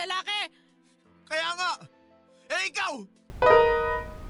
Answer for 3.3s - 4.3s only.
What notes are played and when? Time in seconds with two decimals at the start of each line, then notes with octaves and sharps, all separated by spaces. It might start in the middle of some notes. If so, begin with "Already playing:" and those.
3.42 B4
3.46 D#5
3.50 A#4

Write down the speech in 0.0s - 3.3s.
lalaki! Kaya nga! Eh ikaw!